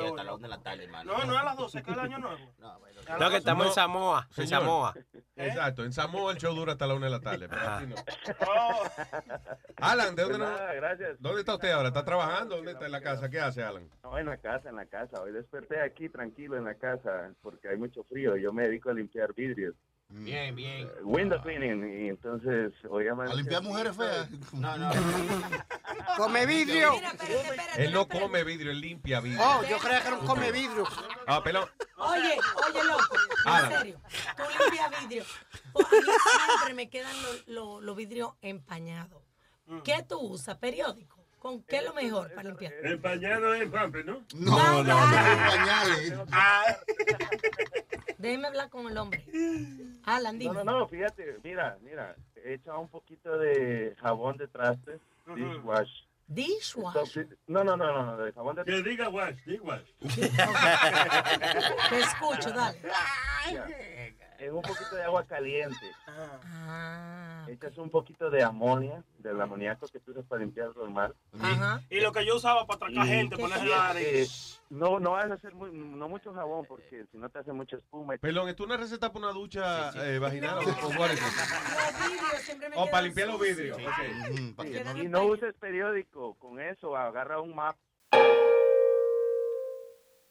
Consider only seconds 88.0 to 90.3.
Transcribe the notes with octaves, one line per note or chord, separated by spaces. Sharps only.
A#4 C5 D5 G#5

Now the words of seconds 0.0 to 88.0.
Sí, eh, hasta la una de la tarde, hermano. No, no es a las 12, que es el año nuevo. No, bueno. No, que 12. estamos en Samoa. En. Samoa. Exacto, en Samoa el show dura hasta la una de la tarde. pero aquí no. Oh, Alan, ¿de Pues dónde, no- gracias. ¿dónde está usted ahora? ¿Está trabajando? ¿Dónde está en la casa? ¿Qué hace, Alan? No, en la casa, en la casa. Hoy desperté aquí tranquilo en la casa porque hay mucho frío. Yo me dedico a limpiar vidrios. Bien, bien. eh, Window cleaning. Y entonces hoy A limpiar mujeres feas. No, no. Come vidrio. Mira, espérate, espérate. Él no come vidrio, él limpia vidrio. Oh, yo creía que era un come vidrio. Ah, perdón. Oye, oye, loco, en serio, tú limpias vidrio. Pues a mí siempre me quedan los vidrios empañados. ¿Qué tú usas? ¿Periódico? ¿Con qué es lo mejor para limpiar? Empañado en pamper, ¿no? No, no, no, pañales. Déjeme hablar con el hombre. Alan, No, dime. no, no, fíjate, mira, mira, he echado un poquito de jabón de trastes, dishwash, Dishwasher. No, no, no, no, no, de jabón de Que diga wash, diga wash. Te escucho, dale. Ya. Es un poquito de agua caliente. Ah. Echas un poquito de amonia, del amoníaco que tú usas para limpiar el mar. Y lo que yo usaba para atracar gente, ponerse la eh, no, no vas a hacer muy- no mucho jabón porque si no te hace mucha espuma. Perdón, ¿esto es una receta para una ducha eh, vaginal o o what is it? Los vidrios siempre me O para limpiar los vidrios. Sí, y no uses periódico con eso, agarra un map,